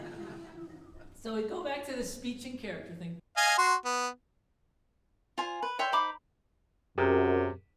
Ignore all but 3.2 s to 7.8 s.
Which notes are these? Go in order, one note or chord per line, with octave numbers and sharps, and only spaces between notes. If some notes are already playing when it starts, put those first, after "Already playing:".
D#5 F5 G#5
F#4 C6
B3
F4 C5 G#5
B4
C#5 E5 G5 C6
D#4 C5 B5 D6
F#2 C3 G4 G#4 A#4